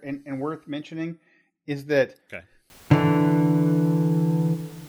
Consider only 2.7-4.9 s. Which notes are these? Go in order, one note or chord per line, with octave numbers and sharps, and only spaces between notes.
D3 E3